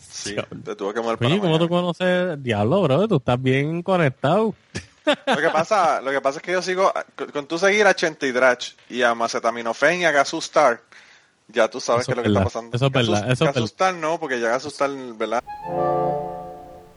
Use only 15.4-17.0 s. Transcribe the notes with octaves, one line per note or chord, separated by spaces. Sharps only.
G#5
F2 D3 F3 A5
D5